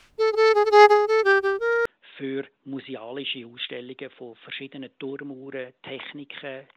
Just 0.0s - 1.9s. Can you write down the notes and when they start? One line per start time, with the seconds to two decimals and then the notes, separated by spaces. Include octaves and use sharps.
0.19 A4
0.33 G#4
0.36 A4
0.55 G#4
0.65 A4
0.71 G#4
0.89 G#4
1.08 A4
1.24 G4
1.43 G4
1.60 A#4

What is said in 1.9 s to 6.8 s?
für musealische Ausstellungen von verschiedenen Turmuhren, Techniken,